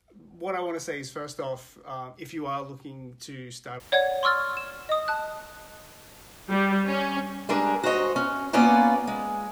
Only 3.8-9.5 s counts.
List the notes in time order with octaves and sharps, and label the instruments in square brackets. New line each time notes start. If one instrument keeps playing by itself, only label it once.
[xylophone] C#5 D5 F#5 G#6
C6 C#6 E6 F6 A6
E7
D#5 D#6
A5 F#6
[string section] G3
C#4
[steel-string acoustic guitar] G3 G#3 D4 A#4
F#4 C5 C#5 D#5
C#4
A#3 B3 C#4 F4 B4 D5
G#3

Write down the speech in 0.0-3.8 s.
what I want to say is first off, uh, if you are looking to start